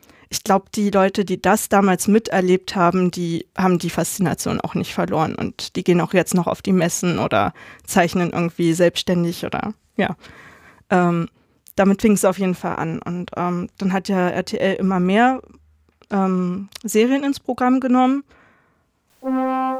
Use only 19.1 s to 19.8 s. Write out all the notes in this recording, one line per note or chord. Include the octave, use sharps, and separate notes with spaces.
C4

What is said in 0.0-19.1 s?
ich glaube, die Leute, die das damals miterlebt haben, die haben die Faszination auch nicht verloren und die gehen auch jetzt noch auf die Messen oder zeichnen irgendwie selbstständig oder ja. Ähm, damit fing es auf jeden Fall an. Und ähm, dann hat ja RTL immer mehr ähm, Serien ins Programm genommen.